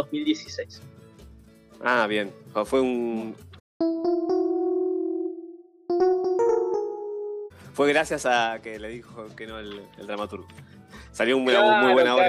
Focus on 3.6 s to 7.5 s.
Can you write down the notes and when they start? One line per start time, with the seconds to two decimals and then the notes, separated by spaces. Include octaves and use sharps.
3.81 E4
4.05 F4
4.29 F#4
5.90 F4
6.00 F#4
6.24 F#4
6.39 A#4
6.49 A4
6.74 G#4